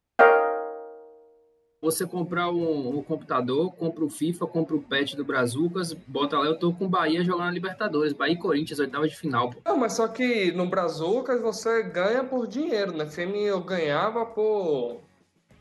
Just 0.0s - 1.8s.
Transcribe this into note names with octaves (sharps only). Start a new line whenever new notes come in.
A#4 C#5 D#5 F5 G5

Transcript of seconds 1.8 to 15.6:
você comprar um, um computador, compra o FIFA, compra o patch do Brazucas, bota lá, eu tô com o Bahia jogando na Libertadores, Bahia e Corinthians, oitava de final, pô. Não, mas só que no Brazucas você ganha por dinheiro, né? FM eu ganhava por